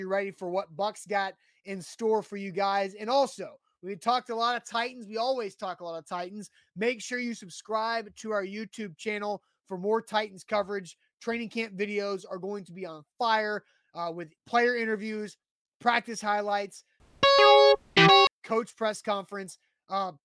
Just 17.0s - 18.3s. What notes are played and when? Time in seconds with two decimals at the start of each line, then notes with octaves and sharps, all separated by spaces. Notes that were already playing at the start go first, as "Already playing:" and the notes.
17.23 C#5
17.39 G#4
17.97 E3 G4
18.09 C#5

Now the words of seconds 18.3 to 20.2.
coach press conference uh,